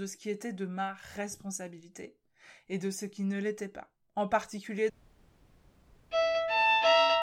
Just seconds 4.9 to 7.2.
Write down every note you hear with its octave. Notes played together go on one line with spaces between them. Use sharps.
E5
A5
E5 A#5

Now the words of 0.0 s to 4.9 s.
de ce qui était de ma responsabilité et de ce qui ne l'était pas, en particulier